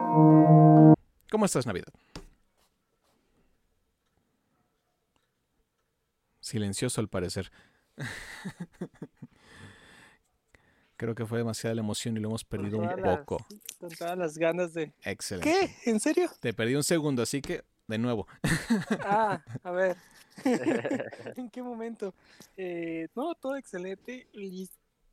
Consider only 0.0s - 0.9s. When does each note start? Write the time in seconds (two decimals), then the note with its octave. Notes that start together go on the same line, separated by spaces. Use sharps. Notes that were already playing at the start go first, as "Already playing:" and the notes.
Already playing: F3 A#3 D#4
0.14 D#3
0.30 F3
0.45 D#3
0.76 A#3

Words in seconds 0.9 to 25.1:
¿Cómo estás, Navidad? Silencioso al parecer. Creo que fue demasiada la emoción y lo hemos perdido un las- poco. Con todas las ganas de... Excelente. ¿Qué? ¿En serio? Te perdí un segundo, así que de nuevo. Ah, a ver. ¿En qué momento? Eh, no, todo excelente, listos